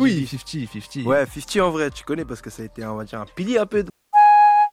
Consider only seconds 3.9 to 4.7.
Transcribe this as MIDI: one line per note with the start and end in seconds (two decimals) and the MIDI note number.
4.14 4.63 80